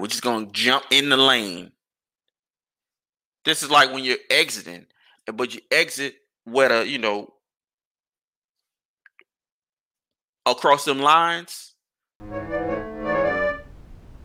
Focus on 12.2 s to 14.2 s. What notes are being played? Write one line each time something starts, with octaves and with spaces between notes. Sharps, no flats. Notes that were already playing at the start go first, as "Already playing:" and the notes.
Already playing: G#2
E3 C#5
G#2 D5
A3 C#5
G#2
E3 D5
C#5
F#2 D5